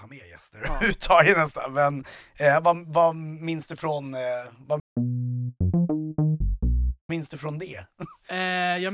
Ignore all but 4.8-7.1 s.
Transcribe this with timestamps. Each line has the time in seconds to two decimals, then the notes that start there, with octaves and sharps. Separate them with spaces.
4.97 B2
5.60 F#2
5.74 F3
5.89 D#3
6.18 D#3
6.40 G1
6.62 B1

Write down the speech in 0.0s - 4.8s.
ha med gäster Ja. överhuvudtaget nästan. Men eh, vad, vad, minns du från, eh, vad